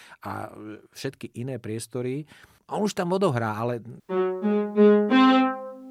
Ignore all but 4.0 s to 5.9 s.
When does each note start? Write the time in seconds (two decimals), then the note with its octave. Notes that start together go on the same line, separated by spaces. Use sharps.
4.10 F#3
4.43 G#3
4.77 G#3
5.11 C4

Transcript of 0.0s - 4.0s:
a všetky iné priestory on už tam odohrá, ale